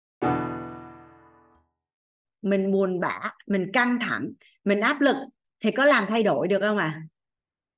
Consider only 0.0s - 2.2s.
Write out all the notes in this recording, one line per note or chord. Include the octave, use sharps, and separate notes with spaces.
E2 B2 D3 B3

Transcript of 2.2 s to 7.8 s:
mình buồn bã, mình căng thẳng, mình áp lực thì có làm thay đổi được không à